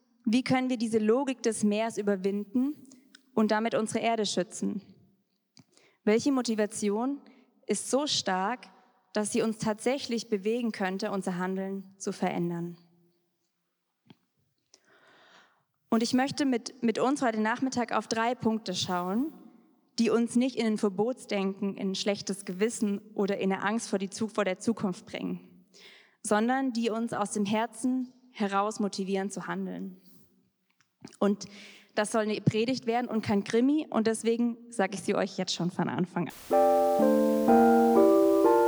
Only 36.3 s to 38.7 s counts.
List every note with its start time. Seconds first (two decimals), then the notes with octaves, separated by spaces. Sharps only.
36.50 C4 F4 A4 D5 G5
36.99 A3 D4 A4 C5
37.48 A#3 E4 A#4 E5 G5
37.95 E4 G4 D5
38.44 F4 A#4 D5 A5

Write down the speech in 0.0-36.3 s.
wie können wir diese Logik des Meers überwinden und damit unsere Erde schützen? Welche Motivation ist so stark, dass sie uns tatsächlich bewegen könnte, unser Handeln zu verändern? Und ich möchte mit, mit uns heute Nachmittag auf drei Punkte schauen, die uns nicht in ein Verbotsdenken, in ein schlechtes Gewissen oder in eine Angst vor, die, vor der Zukunft bringen, sondern die uns aus dem Herzen heraus motivieren zu handeln. Und das soll eine Predigt werden und kein Krimi und deswegen sage ich sie euch jetzt schon von Anfang